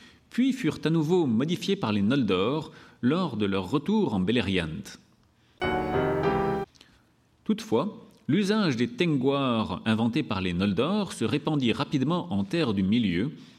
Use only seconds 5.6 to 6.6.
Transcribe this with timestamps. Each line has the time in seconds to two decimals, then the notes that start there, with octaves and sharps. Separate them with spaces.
5.62 D#2 D3 F#3 F#4 F#5
5.93 F2 C3 D#3
6.23 C#2 C3 E3 G4 G5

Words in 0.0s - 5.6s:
puis furent à nouveau modifiés par les Noldor lors de leur retour en Beleriand.